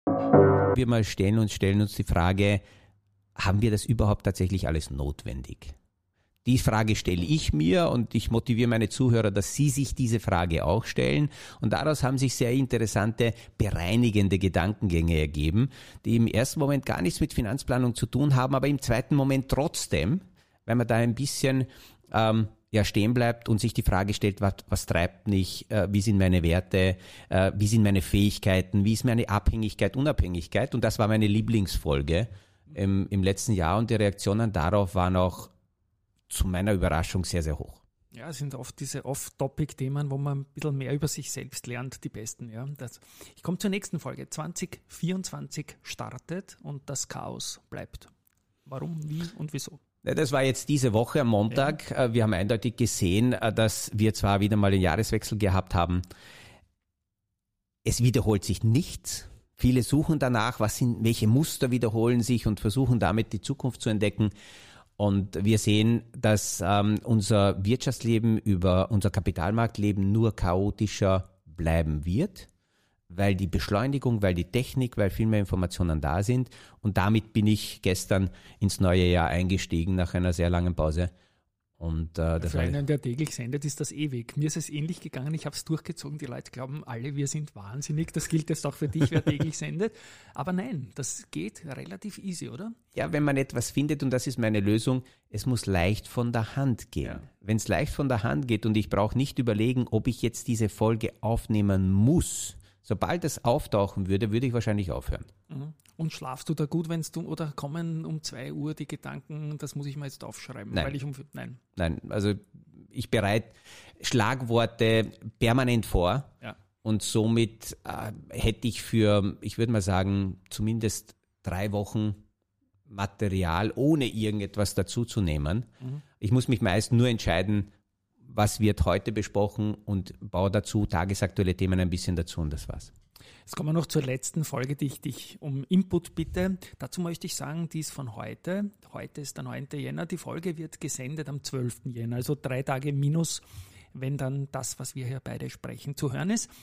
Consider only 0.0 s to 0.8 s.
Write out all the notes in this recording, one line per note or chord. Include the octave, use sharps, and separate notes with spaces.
A1
G2 D3 G3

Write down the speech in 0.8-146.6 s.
wir mal stehen und stellen uns die Frage, haben wir das überhaupt tatsächlich alles notwendig? Die Frage stelle ich mir und ich motiviere meine Zuhörer, dass sie sich diese Frage auch stellen. Und daraus haben sich sehr interessante, bereinigende Gedankengänge ergeben, die im ersten Moment gar nichts mit Finanzplanung zu tun haben, aber im zweiten Moment trotzdem, weil man da ein bisschen ähm, ja stehen bleibt und sich die Frage stellt, was, was treibt mich, äh, wie sind meine Werte, äh, wie sind meine Fähigkeiten, wie ist meine Abhängigkeit, Unabhängigkeit. Und das war meine Lieblingsfolge im, im letzten Jahr und die Reaktionen darauf waren auch zu meiner Überraschung sehr, sehr hoch. Ja, es sind oft diese Off-Topic-Themen, wo man ein bisschen mehr über sich selbst lernt, die besten. Ja. Das, ich komme zur nächsten Folge. 2024 startet und das Chaos bleibt. Warum, wie und wieso? Das war jetzt diese Woche am Montag. Ja. Äh, wir haben eindeutig gesehen, äh, dass wir zwar wieder mal den Jahreswechsel gehabt haben. Es wiederholt sich nichts. Viele suchen danach, was sind, welche Muster wiederholen sich und versuchen damit die Zukunft zu entdecken. Und wir sehen, dass ähm, unser Wirtschaftsleben über unser Kapitalmarktleben nur chaotischer bleiben wird, weil die Beschleunigung, weil die Technik, weil viel mehr Informationen da sind. Und damit bin ich gestern ins neue Jahr eingestiegen nach einer sehr langen Pause und, äh, das Für einen, der täglich sendet, ist das ewig. Mir ist es ähnlich gegangen. Ich habe es durchgezogen. Die Leute glauben alle, wir sind wahnsinnig. Das gilt jetzt auch für dich, wer täglich sendet. Aber nein, das geht relativ easy, oder? Ja, wenn man etwas findet, und das ist meine Lösung, es muss leicht von der Hand gehen. Ja. Wenn es leicht von der Hand geht und ich brauche nicht überlegen, ob ich jetzt diese Folge aufnehmen muss, Sobald es auftauchen würde, würde ich wahrscheinlich aufhören. Mhm. Und schlafst du da gut, wenn du oder kommen um zwei Uhr die Gedanken, das muss ich mal jetzt aufschreiben, nein. weil ich um nein. Nein, also ich bereite Schlagworte permanent vor ja. und somit äh, hätte ich für, ich würde mal sagen, zumindest drei Wochen Material, ohne irgendetwas dazuzunehmen. Mhm. Ich muss mich meist nur entscheiden, was wird heute besprochen und baue dazu tagesaktuelle Themen ein bisschen dazu und das war's. Jetzt kommen wir noch zur letzten Folge, die ich dich um Input bitte. Dazu möchte ich sagen, die ist von heute. Heute ist der 9. Jänner. Die Folge wird gesendet am 12. Jänner, also drei Tage minus, wenn dann das, was wir hier beide sprechen, zu hören ist.